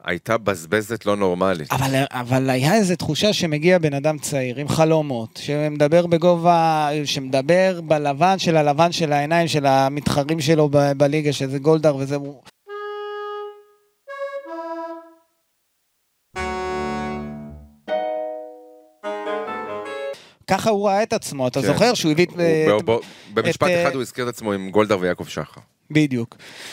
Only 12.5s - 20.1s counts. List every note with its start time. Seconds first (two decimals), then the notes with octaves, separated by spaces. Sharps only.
12.69 G#4
14.09 C#5
14.46 E4
16.36 D2 F#3
17.87 D#4 B4 D#5 F#5
19.04 G#3 D#4
19.25 D3 G#3
19.46 D2 G#2 B3 A4
19.67 G#2 G#3
19.84 G#4 A4 C#5